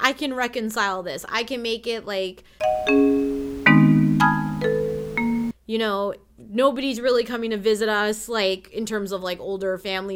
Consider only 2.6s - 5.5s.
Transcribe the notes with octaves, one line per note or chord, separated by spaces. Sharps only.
D#5 F#5
C#4 G#4
D#3 G#3 B3 C4 D#4
G#5 A5 B5 D#6 F6 G#6
A4 B4
A#3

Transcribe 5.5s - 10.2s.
you know, nobody's really coming to visit us, like in terms of like older family